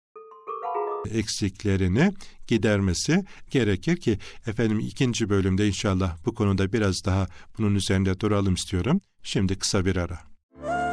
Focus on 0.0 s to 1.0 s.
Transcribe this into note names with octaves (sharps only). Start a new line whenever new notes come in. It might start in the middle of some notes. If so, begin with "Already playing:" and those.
A4
C6
G4 A4 A#4 C#6 D6
B4 F5 F#5 A5 B5 C6
F4 F#4 G#4 A#5
D#5 D6 D#6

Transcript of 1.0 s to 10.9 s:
eksiklerini gidermesi gerekir ki efendim ikinci bölümde inşallah bu konuda biraz daha bunun üzerinde duralım istiyorum. Şimdi kısa bir ara.